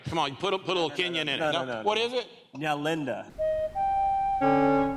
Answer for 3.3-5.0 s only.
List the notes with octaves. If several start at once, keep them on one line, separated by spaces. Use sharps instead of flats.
D#5
G5
D3 C#4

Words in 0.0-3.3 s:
Come on, put a, put a little Kenyan in it. no, no, no, What it? Nyalinda.